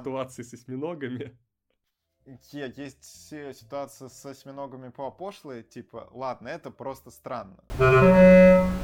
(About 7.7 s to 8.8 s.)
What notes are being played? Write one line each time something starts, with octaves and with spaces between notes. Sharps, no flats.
C3
C3
F#3
F#3